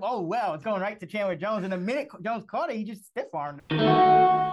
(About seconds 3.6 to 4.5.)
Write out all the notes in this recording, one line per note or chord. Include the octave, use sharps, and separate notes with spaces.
D#3
A3
F#4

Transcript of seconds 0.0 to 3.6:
Oh well, it's going right to Chandler Jones. And the minute Jones caught it, he just stiff armed.